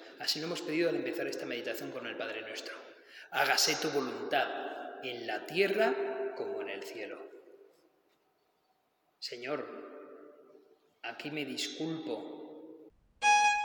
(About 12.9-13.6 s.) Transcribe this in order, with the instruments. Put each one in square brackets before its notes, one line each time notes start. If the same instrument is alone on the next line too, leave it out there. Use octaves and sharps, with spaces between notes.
[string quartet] G#5